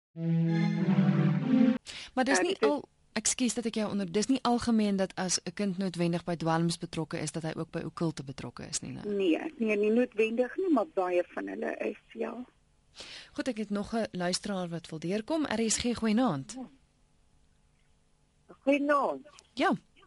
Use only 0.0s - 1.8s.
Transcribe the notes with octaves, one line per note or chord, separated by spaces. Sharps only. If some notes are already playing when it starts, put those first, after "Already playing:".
E3
E3 G#3 G#5 A6 C7
D3 E3 F#3 G3
A3 A#3 C4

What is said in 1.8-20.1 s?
Maar dis uh, nie al Ekskuus dat ek jou onder dis nie algemeen dat as 'n kind noodwendig by dwelms betrokke is dat hy ook by okkulte betrokke is nie. Nou. Nee, nee, nie noodwendig nie, maar baie van hulle is ja. Goed, ek het nog 'n luisteraar wat wil deurkom. RSG goeienaand. Ja. Goeienaand. Ja.